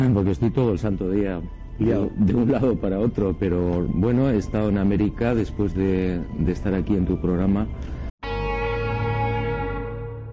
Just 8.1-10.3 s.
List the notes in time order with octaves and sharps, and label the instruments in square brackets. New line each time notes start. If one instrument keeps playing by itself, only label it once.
[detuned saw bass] G1 [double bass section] D2 A2 C#3 [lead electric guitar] C#4 [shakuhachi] A#4